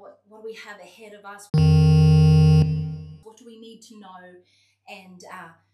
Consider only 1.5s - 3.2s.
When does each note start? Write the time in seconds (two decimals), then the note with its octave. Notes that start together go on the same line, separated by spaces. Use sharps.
1.54 F2 D#3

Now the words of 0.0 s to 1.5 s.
What, what do we have ahead of us?